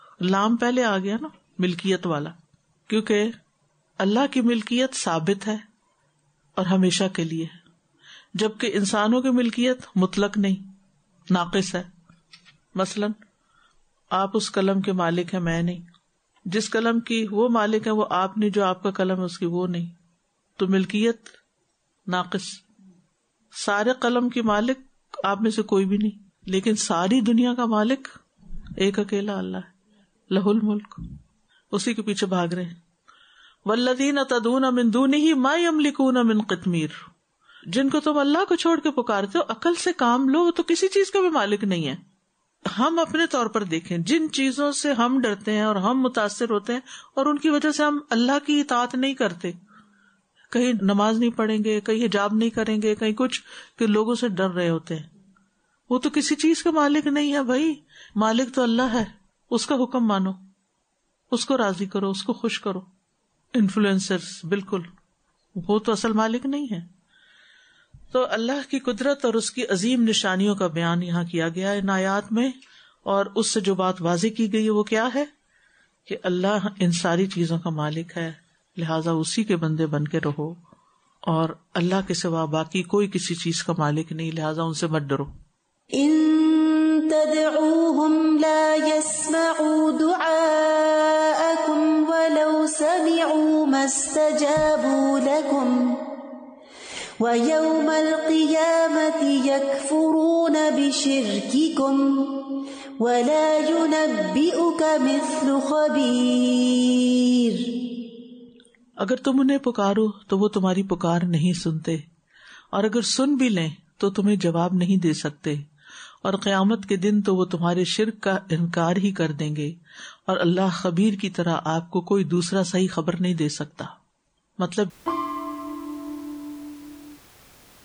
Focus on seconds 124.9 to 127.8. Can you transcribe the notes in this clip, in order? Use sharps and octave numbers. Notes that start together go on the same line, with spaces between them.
D4 E4 C6 D6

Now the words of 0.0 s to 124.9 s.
لام پہلے آ گیا نا، ملکیت والا۔ کیونکہ اللہ کی ملکیت ثابت ہے اور ہمیشہ کے لیے۔ ہے جبکہ انسانوں کی ملکیت مطلق نہیں، ناقص ہے۔ مثلاً، آپ اس قلم کے مالک ہیں، میں نہیں۔ جس قلم کی وہ مالک ہے وہ آپ نے جو آپ کا قلم ہے، اس کی وہ نہیں۔ تو ملکیت ناقص۔ سارے قلم کی مالک آپ میں سے کوئی بھی نہیں، لیکن ساری دنیا کا مالک ایک اکیلا اللہ ہے لہ الملک۔ اسی کے پیچھے بھاگ رہے ولدین تدون امن دون ہی مائی املکون امن قطمیر جن کو تم اللہ کو چھوڑ کے پکارتے ہو، عقل سے کام لو تو کسی چیز کا بھی مالک نہیں ہے۔ ہم اپنے طور پر دیکھیں، جن چیزوں سے ہم ڈرتے ہیں اور ہم متاثر ہوتے ہیں، اور ان کی وجہ سے ہم اللہ کی اطاعت نہیں کرتے۔ کہیں نماز نہیں پڑھیں گے، کہیں حجاب نہیں کریں گے، کہیں کچھ کہ لوگوں سے ڈر رہے ہوتے ہیں۔ وہ تو کسی چیز کا مالک نہیں ہے بھائی۔ مالک تو اللہ ہے۔ اس کا حکم مانو۔ اس کو راضی کرو، اس کو خوش کرو۔ انفلوئنسر بالکل۔ وہ تو اصل مالک نہیں ہے۔ تو اللہ کی قدرت اور اس کی عظیم نشانیوں کا بیان یہاں کیا گیا ہے نایات میں۔ اور اس سے جو بات واضح کی گئی ہے وہ کیا ہے؟ کہ اللہ ان ساری چیزوں کا مالک ہے، لہذا اسی کے بندے بن کے رہو۔ اور اللہ کے سوا باقی کوئی کسی چیز کا مالک نہیں، لہٰذا ان سے مت ڈرو۔ وَيَوْمَ الْقِيَامَةِ يَكْفُرُونَ بِشِرْكِكُمْ وَلَا يُنَبِّئُكَ مِثْلُ خَبِيرٍ اگر تم انہیں پکارو تو وہ تمہاری پکار نہیں سنتے، اور اگر سن بھی لیں تو تمہیں جواب نہیں دے سکتے، اور قیامت کے دن تو وہ تمہارے شرک کا انکار ہی کر دیں گے، اور اللہ خبیر کی طرح آپ کو کوئی دوسرا صحیح خبر نہیں دے سکتا۔ مطلب